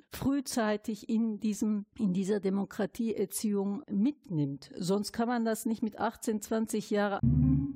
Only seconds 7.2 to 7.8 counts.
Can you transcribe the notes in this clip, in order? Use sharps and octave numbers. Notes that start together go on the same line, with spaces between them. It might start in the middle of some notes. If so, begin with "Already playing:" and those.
D2 C3 A#3
B3
C4
C#4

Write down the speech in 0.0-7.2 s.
frühzeitig in diesem, in dieser Demokratieerziehung mitnimmt. Sonst kann man das nicht mit 18, 20 Jahren